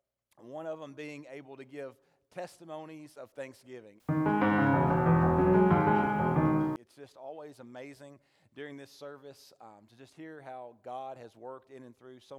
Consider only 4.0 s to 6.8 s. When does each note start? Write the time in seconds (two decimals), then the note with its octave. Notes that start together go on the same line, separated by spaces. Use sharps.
4.09 D#3
4.26 G#3
4.41 G#2
4.58 C#3
4.73 E1
4.90 E1
5.06 E2
5.22 E1
5.38 F#3
5.54 G#3
5.71 D#2
5.87 G#3
6.03 G#3
6.19 E1
6.36 D#3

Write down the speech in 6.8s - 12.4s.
It's just always amazing during this service um, to just hear how God has worked in and through so